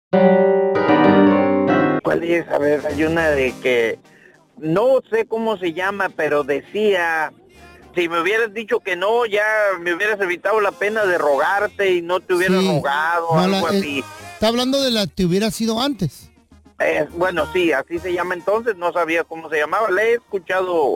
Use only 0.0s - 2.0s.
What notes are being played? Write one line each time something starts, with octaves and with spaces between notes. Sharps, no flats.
F#3 G3
D#4 G#4 A#4 B4
D#3 B3 D5
G2 D4 A#4
C4 C#5
D#3 F3 F#4 E5